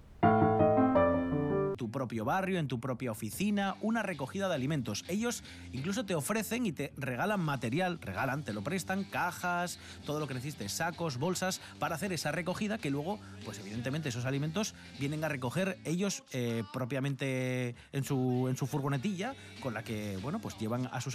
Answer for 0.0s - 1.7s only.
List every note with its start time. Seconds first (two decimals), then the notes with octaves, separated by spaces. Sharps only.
0.23 A2 F5
0.41 A2
0.59 A2 D#5
0.77 C4
0.95 F2 D5
1.14 F2
1.31 D3
1.50 G3